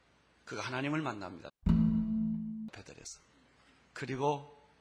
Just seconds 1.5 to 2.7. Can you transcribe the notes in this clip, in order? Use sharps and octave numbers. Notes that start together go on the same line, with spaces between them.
E3 A3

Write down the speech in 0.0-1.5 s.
그가 하나님을 만납니다.